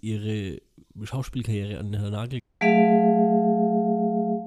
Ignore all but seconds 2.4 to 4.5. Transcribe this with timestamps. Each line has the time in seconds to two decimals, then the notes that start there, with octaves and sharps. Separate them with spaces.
2.61 F#3 A3 G#4 E5 F5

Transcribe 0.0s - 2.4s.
ihre Schauspielkarriere an den Nagel